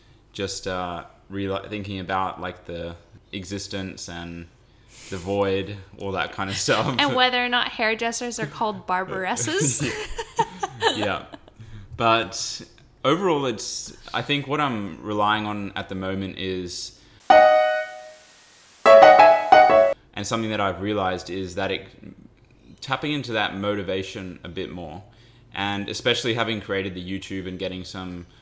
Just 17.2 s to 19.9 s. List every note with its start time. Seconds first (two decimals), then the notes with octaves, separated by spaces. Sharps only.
17.30 D#5 F#5
18.86 C#5 E5
19.02 D#5 F#5
19.19 E5 G#5
19.52 D#5 F#5
19.70 C#5 E5